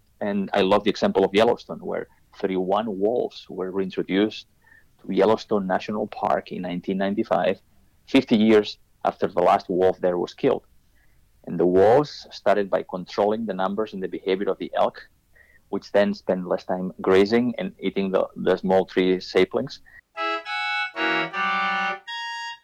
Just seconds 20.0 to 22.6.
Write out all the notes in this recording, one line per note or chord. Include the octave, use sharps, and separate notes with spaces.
E4 G#4 E5
F#5 G#5 E6
E3 A#3 C#4 E4 F#4 C#5
F#3 G3 G4 D5
A#5 G#6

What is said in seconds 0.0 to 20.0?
And I love the example of Yellowstone, where 31 wolves were reintroduced to Yellowstone National Park in 1995, 50 years after the last wolf there was killed. And the wolves started by controlling the numbers and the behavior of the elk, which then spent less time grazing and eating the, the small tree saplings.